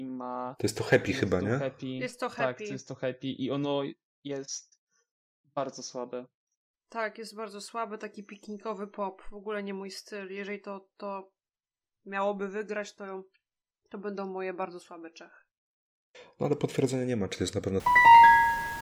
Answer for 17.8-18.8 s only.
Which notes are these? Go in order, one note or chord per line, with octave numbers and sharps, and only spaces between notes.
B5
B6
A#5
C7
G#6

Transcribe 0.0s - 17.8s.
ma To jest to happy jest chyba, to nie? Happy. Jest to Tak, happy. jest to happy i ono jest bardzo słabe. Tak, jest bardzo słaby, taki piknikowy pop. W ogóle nie mój styl. Jeżeli to, to miałoby wygrać, to, to będą moje bardzo słabe Czechy. No ale potwierdzenia nie ma, czy to jest na pewno